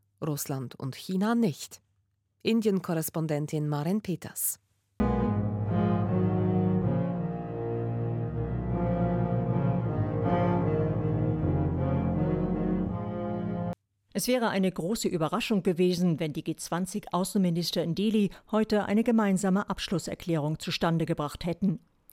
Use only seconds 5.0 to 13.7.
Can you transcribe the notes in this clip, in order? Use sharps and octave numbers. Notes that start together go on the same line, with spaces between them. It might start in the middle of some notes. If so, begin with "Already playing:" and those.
Already playing: B1 A#2 G#3 B3
A#1 G#2
F3 G#3
D#3 F#3
A#1 A#2 C#3 F3
D#3
D#3
B1 A#2
C#3 F3
C#3 F3
A#1 G#2 D#3
C#3 F3
D#3
D#3
F1 F2 C#3
C#3 F3
D#3 F#3
D#3 F#3
A#1 G#2 F3 G#3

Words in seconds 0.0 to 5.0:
Russland und China nicht. Indien-Korrespondentin Maren Peters.